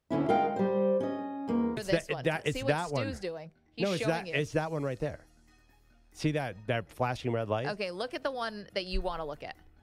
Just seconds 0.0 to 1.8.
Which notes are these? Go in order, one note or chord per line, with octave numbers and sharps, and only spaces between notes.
D2 D3 C#4 E4
G#3 A#4 D#5 F5 G5
G3 C5
C#4 D#5
E2 A#3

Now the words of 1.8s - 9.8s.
it's this that. one. that it's See that what one. Stu's doing. He's no, it's showing that. you. It's that one right there. See that that flashing red light? Okay, look at the one that you want to look at.